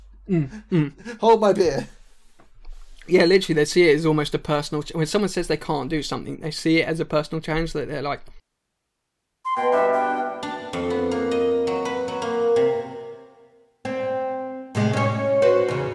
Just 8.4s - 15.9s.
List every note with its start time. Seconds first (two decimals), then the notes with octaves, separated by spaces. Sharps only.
9.45 C6
9.57 B2 G5
9.72 G3 D4 E5
9.93 G5
10.43 D4
10.73 F2
10.90 B3
11.11 A#3
11.31 D#5
11.67 F#3
11.85 B4
12.08 F#3
12.22 A#3
12.56 C3
13.85 C4
14.75 A2 C3 G#3
14.93 C#4 C#5
15.42 F#4 B4 C5
15.68 E2 C#3